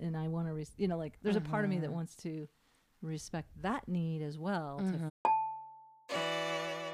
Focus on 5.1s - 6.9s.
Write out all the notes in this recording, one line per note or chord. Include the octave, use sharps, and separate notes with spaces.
A5
E3 F#4 D5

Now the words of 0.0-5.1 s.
And I want to, re- you know, like there's a part of me that wants to respect that need as well Mm-hmm.